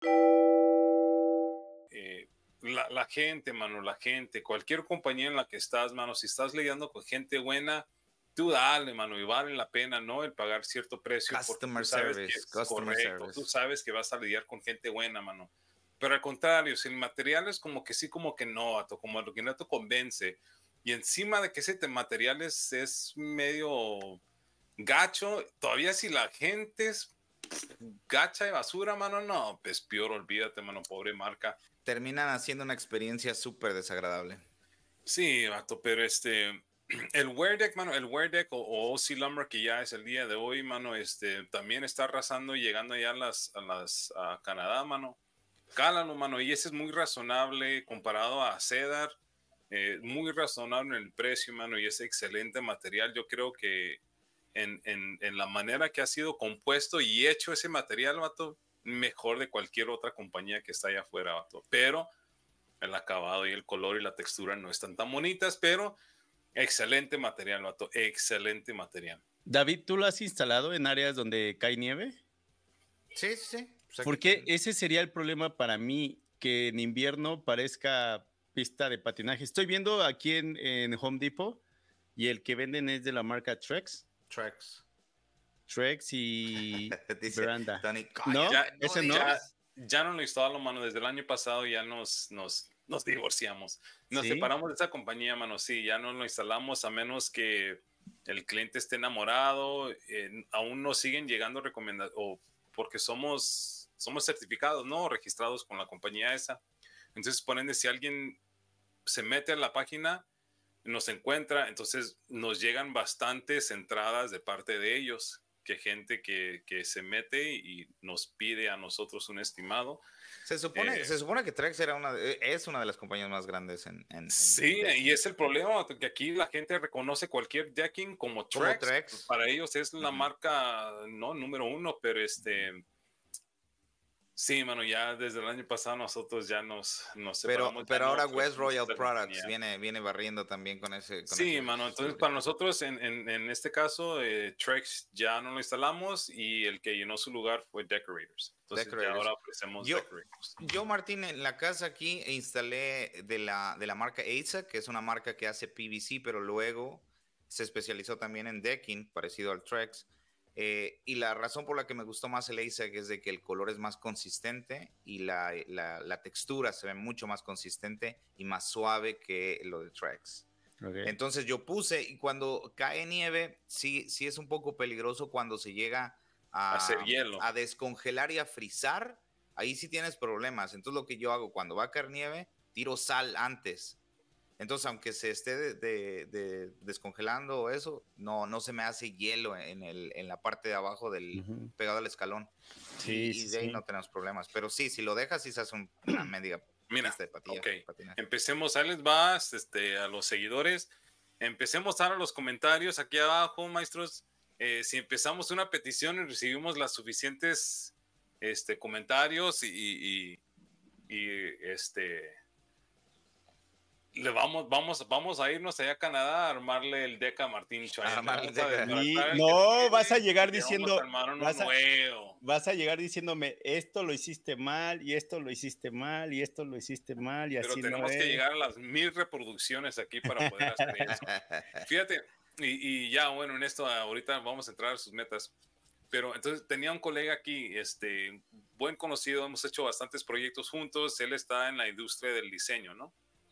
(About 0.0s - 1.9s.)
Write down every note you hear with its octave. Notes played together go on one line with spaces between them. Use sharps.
E4 B4 D5 G5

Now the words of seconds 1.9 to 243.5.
Eh, la, gente, mano, la gente, cualquier compañía en la que estás, mano, si estás lidiando con gente buena, tú dale, mano, y vale la pena, ¿no? El pagar cierto precio. Customer service, customer service. Tú sabes que vas a lidiar con gente buena, mano. Pero al contrario, si el material es como que sí, como que no, como lo que no te convence, y encima de que ese material es, es medio gacho, todavía si la gente es gacha de basura, mano, no, pues peor, olvídate, mano, pobre marca terminan haciendo una experiencia súper desagradable. Sí, vato, pero este, el Wear Deck, mano, el Wear Deck o, OC Lumber, que ya es el día de hoy, mano, este, también está arrasando y llegando ya a las, a las, a Canadá, mano. Cálalo, mano, y ese es muy razonable comparado a Cedar, eh, muy razonable en el precio, mano, y es excelente material. Yo creo que en, en, en la manera que ha sido compuesto y hecho ese material, vato, mejor de cualquier otra compañía que está allá afuera, Pero el acabado y el color y la textura no están tan bonitas, pero excelente material, vato. Excelente material. David, ¿tú lo has instalado en áreas donde cae nieve? Sí, sí. Porque ese sería el problema para mí, que en invierno parezca pista de patinaje. Estoy viendo aquí en, en Home Depot y el que venden es de la marca Trex. Trex. Trex y Veranda. no, ya, ese no. Ya, no lo instalo, mano. Desde el año pasado ya nos, nos, nos divorciamos. Nos separamos de esa compañía, mano. Sí, ya no lo instalamos a menos que el cliente esté enamorado. aún nos siguen llegando recomendaciones o porque somos, somos certificados, ¿no? Registrados con la compañía esa. Entonces, ponen de si alguien se mete a la página, nos encuentra, entonces nos llegan bastantes entradas de parte de ellos que gente que, que, se mete y nos pide a nosotros un estimado. Se supone, eh, se supone que Trex era una, es una de las compañías más grandes en... sí, y es el problema, que aquí la gente reconoce cualquier decking como Trex. Para ellos es la marca, no, número uno, pero este... Sí, mano, ya desde el año pasado nosotros ya nos, nos Pero, pero ahora West Royal Products viene, viene barriendo también con ese. sí, mano, entonces para nosotros en, en, en este caso, eh, Trex ya no lo instalamos y el que llenó su lugar fue Decorators. Entonces ahora ofrecemos yo, Decorators. Yo, Martín, en la casa aquí instalé de la, de la marca EISA, que es una marca que hace PVC, pero luego se especializó también en decking, parecido al Trex. Eh, y la razón por la que me gustó más el ASIC es de que el color es más consistente y la, la, textura se ve mucho más consistente y más suave que lo de Trex. Entonces yo puse y cuando cae nieve, sí, sí es un poco peligroso cuando se llega a, Hacer hielo. a descongelar y a frizar. Ahí sí tienes problemas. Entonces lo que yo hago cuando va a caer nieve, tiro sal antes entonces, aunque se esté de, descongelando eso, no, no se me hace hielo en, el, en la parte de abajo del pegado al escalón. Sí, y, de ahí no tenemos problemas. Pero sí, si lo dejas, sí se hace una media Mira, de patilla, empecemos, ahí les vas este, a los seguidores. Empecemos ahora los comentarios aquí abajo, maestros. Eh, si empezamos una petición y recibimos las suficientes este, comentarios y, y, y este le vamos, vamos, vamos a irnos allá a Canadá a armarle el deck a Martín no, vas a llegar diciendo. Vas a, vas a, llegar diciéndome, esto lo hiciste mal, y esto lo hiciste mal, y esto lo hiciste mal, y Pero así tenemos que llegar a las mil reproducciones aquí para poder hacer eso. Fíjate, y, y, ya, bueno, en esto ahorita vamos a entrar a sus metas. Pero entonces tenía un colega aquí, este, buen conocido, hemos hecho bastantes proyectos juntos, él está en la industria del diseño, ¿no?